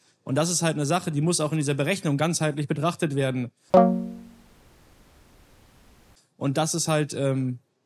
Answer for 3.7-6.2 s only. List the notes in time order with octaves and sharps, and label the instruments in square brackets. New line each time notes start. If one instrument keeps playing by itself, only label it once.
[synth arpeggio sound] F#3 A#3